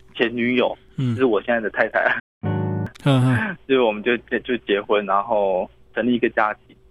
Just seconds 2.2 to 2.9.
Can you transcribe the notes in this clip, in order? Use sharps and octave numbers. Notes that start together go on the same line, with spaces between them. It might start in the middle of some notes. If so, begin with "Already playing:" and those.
G#2 D#3 F#3 D4 F#4